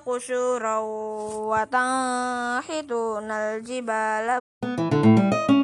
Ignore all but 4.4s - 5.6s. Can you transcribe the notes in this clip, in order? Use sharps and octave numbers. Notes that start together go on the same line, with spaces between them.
B3
E3
D3
A2
G3
D#5
C#4